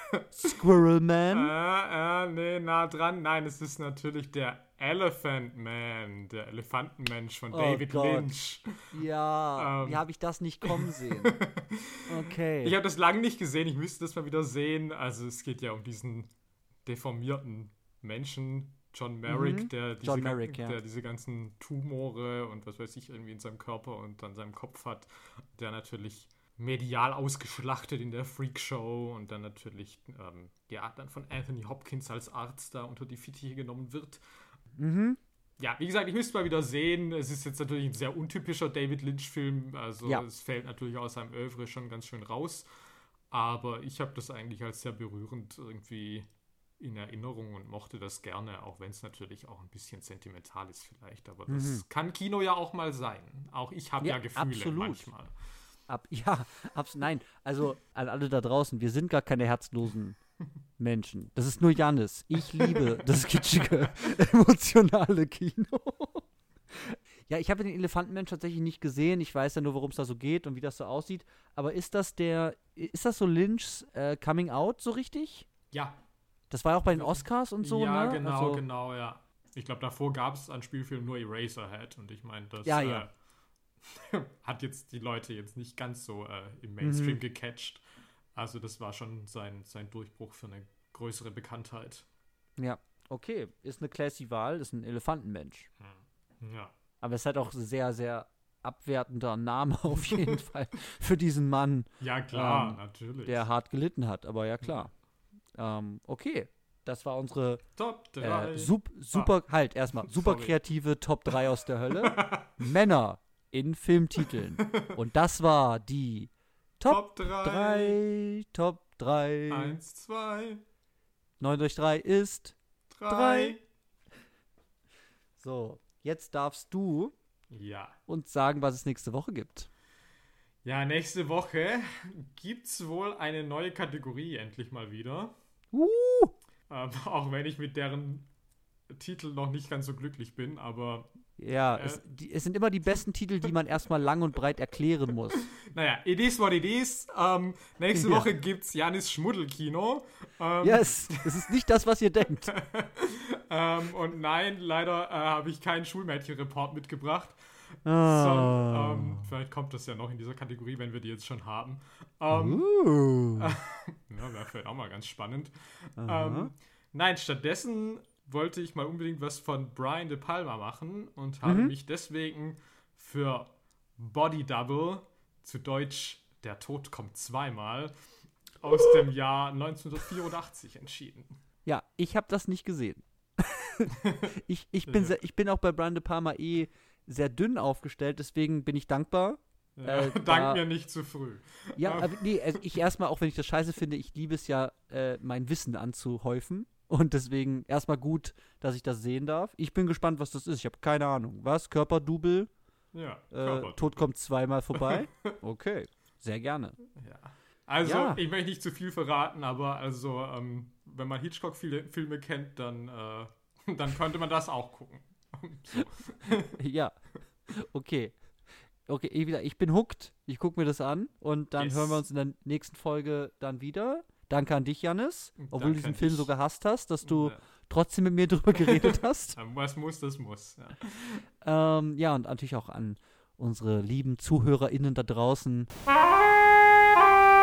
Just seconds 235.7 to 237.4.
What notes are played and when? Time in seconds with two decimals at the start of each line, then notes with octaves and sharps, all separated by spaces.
235.88 C#4
235.95 D#4
236.03 F4
236.11 G4
236.20 G#4
236.96 F4
237.00 G4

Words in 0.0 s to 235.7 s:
Squirrelman? Äh, äh, nee, nah dran. Nein, es ist natürlich der Elephant Man, der Elefantenmensch von Oh David Gott. Lynch. Ja, ähm. wie habe ich das nicht kommen sehen? Okay. Ich habe das lange nicht gesehen, ich müsste das mal wieder sehen. Also es geht ja um diesen deformierten Menschen, John Merrick, Mhm. der, diese, John Merrick, ja. der diese ganzen Tumore und was weiß ich irgendwie in seinem Körper und an seinem Kopf hat, der natürlich medial ausgeschlachtet in der Freakshow und dann natürlich ähm, ja dann von Anthony Hopkins als Arzt da unter die Fittiche genommen wird. mhm. Ja, wie gesagt, ich müsste mal wieder sehen. Es ist jetzt natürlich ein sehr untypischer David Lynch-Film. Also Ja. es fällt natürlich aus seinem Övre schon ganz schön raus. Aber ich habe das eigentlich als sehr berührend irgendwie in Erinnerung und mochte das gerne, auch wenn es natürlich auch ein bisschen sentimental ist vielleicht. Aber das Mhm. kann Kino ja auch mal sein. Auch ich habe ja, Ja, Gefühle absolut. manchmal. Ab, ja, abs nein, also an alle da draußen, wir sind gar keine herzlosen Menschen. Das ist nur Jannis. Ich liebe das kitschige, emotionale Kino. Ja, ich habe den Elefantenmensch tatsächlich nicht gesehen. Ich weiß ja nur, worum es da so geht und wie das so aussieht. Aber ist das der, ist das so Lynchs äh, Coming Out so richtig? Ja, Das war ja auch bei den Oscars und so, ja, ne? genau, also, genau, ja. Ich glaube, davor gab es an Spielfilmen nur Eraserhead und ich meine, das Ja, äh, ja. hat jetzt die Leute jetzt nicht ganz so äh, im Mainstream Mhm. gecatcht. Also das war schon sein, sein Durchbruch für eine größere Bekanntheit. Ja, okay. Ist eine classy Wahl, ist ein Elefantenmensch. Ja. Aber es hat auch sehr, sehr abwertender Name auf jeden Fall für diesen Mann, Ja, klar, Ähm, natürlich. der hart gelitten hat. Aber ja, klar. Ähm, okay. Das war unsere Top 3. äh, sup super, halt erstmal, super Sorry. kreative Top 3 aus der Hölle. Männer in Filmtiteln. Und das war die Top Top 3. 3. Top 3. 1, 2, 9 durch 3 ist. 3. Drei. So, jetzt darfst du Ja. uns sagen, was es nächste Woche gibt. Ja, nächste Woche gibt's wohl eine neue Kategorie endlich mal wieder. Uh, Ähm, auch wenn ich mit deren Titel noch nicht ganz so glücklich bin, aber ja, Äh. es, die, es sind immer die besten Titel, die man erstmal lang und breit erklären muss. naja, it is what it is. Ähm, nächste Ja. Woche gibt's Janis Schmuddelkino. Ähm, Ja, es, ist nicht das, was ihr denkt. ähm, und nein, leider äh, habe ich keinen Schulmädchenreport mitgebracht. Ah. So, ähm, vielleicht kommt das ja noch in dieser Kategorie, wenn wir die jetzt schon haben. Ähm, Uh. Ja, wäre vielleicht auch mal ganz spannend. Aha. Ähm, nein, stattdessen wollte ich mal unbedingt was von Brian De Palma machen und habe Mhm. mich deswegen für Body Double, zu Deutsch Der Tod kommt zweimal, aus dem Jahr 1984 entschieden. Ja, ich habe das nicht gesehen. ich, ich, bin Ja. sehr, ich bin auch bei Brian De Palma eh sehr dünn aufgestellt, deswegen bin ich dankbar. Ja, Äh, dank da- mir nicht zu früh. Ja, aber nee, also ich erstmal, auch wenn ich das scheiße finde, ich liebe es ja, äh, mein Wissen anzuhäufen. Und deswegen erstmal gut, dass ich das sehen darf. Ich bin gespannt, was das ist. Ich habe keine Ahnung. Was? Körperdouble? Ja, Äh, Körper- Tod kommt zweimal vorbei? Okay, sehr gerne. Ja. Also, Ja. ich möchte nicht zu viel verraten, aber also, ähm, wenn man Hitchcock-Filme kennt, dann, äh, dann könnte man das auch gucken. so. ja, okay. Okay, ich, wieder, ich bin hooked. Ich gucke mir das an und dann Yes. hören wir uns in der nächsten Folge dann wieder. Danke an dich, Janis. Obwohl Danke du diesen Film so gehasst hast, dass du Ja. trotzdem mit mir drüber geredet hast. Was muss, das muss. Ja. ähm, ja, und natürlich auch an unsere lieben ZuhörerInnen da draußen.